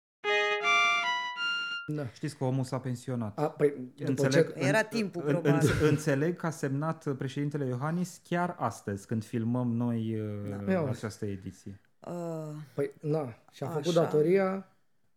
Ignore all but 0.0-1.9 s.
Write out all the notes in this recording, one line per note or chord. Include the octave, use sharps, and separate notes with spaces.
G#4 D#5
F5 D6
B5
F6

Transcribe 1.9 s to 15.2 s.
Da. Știți că omul s-a pensionat. A, păi, înțeleg, ce... Era timpul, în, probabil. În, înțeleg că a semnat președintele Iohannis chiar astăzi, când filmăm noi da. această ediție. Uh, păi, na, și-a făcut datoria